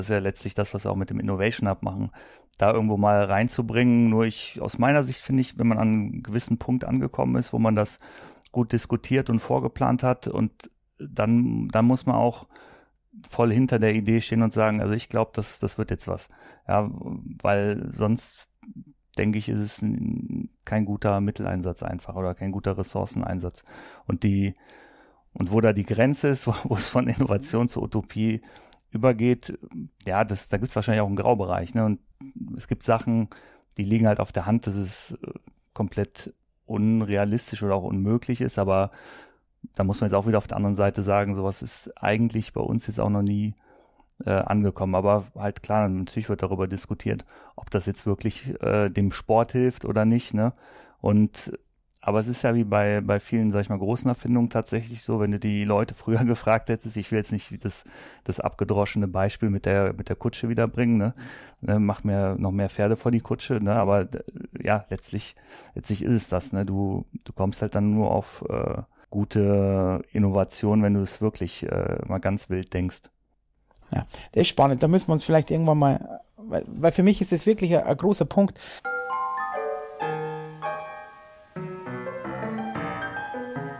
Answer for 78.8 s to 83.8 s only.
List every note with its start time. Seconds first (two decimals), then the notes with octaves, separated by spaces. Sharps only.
78.85 B4 G5 F6
79.10 G5 A5 C6
79.37 D#6 A6
79.52 A4 C#5 D5 F#5
80.00 D#3 G#5 A5
80.62 D#5 G5 G#5 C#6
81.56 F#3
81.86 B2
82.06 C5
82.24 C2
82.42 A3
82.58 G5
82.75 A#1
83.02 G6
83.16 G#5
83.34 B3
83.56 C#3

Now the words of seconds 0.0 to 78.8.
Das ist ja letztlich das, was wir auch mit dem Innovation Hub machen da irgendwo mal reinzubringen. Nur ich, aus meiner Sicht finde ich, wenn man an einen gewissen Punkt angekommen ist, wo man das gut diskutiert und vorgeplant hat und dann, dann muss man auch voll hinter der Idee stehen und sagen, also ich glaube, das, das wird jetzt was. Ja, weil sonst denke ich, ist es kein guter Mitteleinsatz einfach oder kein guter Ressourceneinsatz. Und die, und wo da die Grenze ist, wo, wo es von Innovation zur Utopie übergeht, ja, das, da gibt es wahrscheinlich auch einen Graubereich. Ne? Und es gibt Sachen, die liegen halt auf der Hand, dass es äh, komplett unrealistisch oder auch unmöglich ist, aber da muss man jetzt auch wieder auf der anderen Seite sagen, sowas ist eigentlich bei uns jetzt auch noch nie äh, angekommen. Aber halt klar, natürlich wird darüber diskutiert, ob das jetzt wirklich äh, dem Sport hilft oder nicht. Ne? Und aber es ist ja wie bei, bei vielen, sag ich mal, großen Erfindungen tatsächlich so, wenn du die Leute früher gefragt hättest, ich will jetzt nicht das, das abgedroschene Beispiel mit der, mit der Kutsche wiederbringen, ne? ne mach mir noch mehr Pferde vor die Kutsche, ne? Aber ja, letztlich, letztlich ist es das, ne? Du, du kommst halt dann nur auf äh, gute Innovation, wenn du es wirklich äh, mal ganz wild denkst. Ja, das ist spannend. Da müssen wir uns vielleicht irgendwann mal, weil, weil für mich ist das wirklich ein, ein großer Punkt.